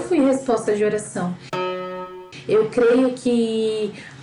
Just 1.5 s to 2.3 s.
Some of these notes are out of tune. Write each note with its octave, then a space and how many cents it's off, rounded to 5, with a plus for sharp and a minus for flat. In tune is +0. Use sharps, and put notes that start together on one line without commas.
F#3 -15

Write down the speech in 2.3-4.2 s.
Eu creio que